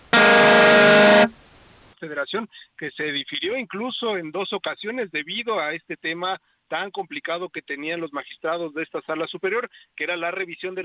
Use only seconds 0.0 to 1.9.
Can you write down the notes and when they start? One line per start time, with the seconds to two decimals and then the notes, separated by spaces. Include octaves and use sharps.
0.14 G#3 A#3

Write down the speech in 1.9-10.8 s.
Federación, que se difirió incluso en dos ocasiones debido a este tema tan complicado que tenían los magistrados de esta sala superior, que era la revisión de